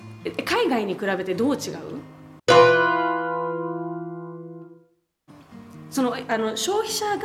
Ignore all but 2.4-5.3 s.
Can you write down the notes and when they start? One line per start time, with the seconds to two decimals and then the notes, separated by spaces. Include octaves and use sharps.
2.48 E3 F4 B4